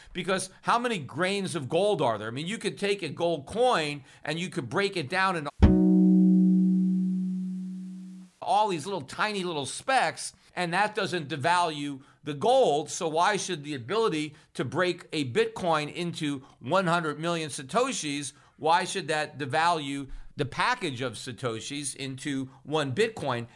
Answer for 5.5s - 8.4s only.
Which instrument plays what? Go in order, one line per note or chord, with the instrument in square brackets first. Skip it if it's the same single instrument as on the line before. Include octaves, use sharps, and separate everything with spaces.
[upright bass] F#3 D#4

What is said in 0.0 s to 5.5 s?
Because how many grains of gold are there? I mean, you could take a gold coin and you could break it down into